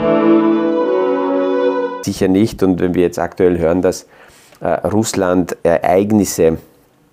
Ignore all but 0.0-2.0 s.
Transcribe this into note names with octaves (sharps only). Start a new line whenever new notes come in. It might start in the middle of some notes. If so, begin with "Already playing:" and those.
Already playing: E3 A3 D4
B4
F#3 C#4
B4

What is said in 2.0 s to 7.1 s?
sicher nicht. Und wenn wir jetzt aktuell hören, dass äh, Russland Ereignisse,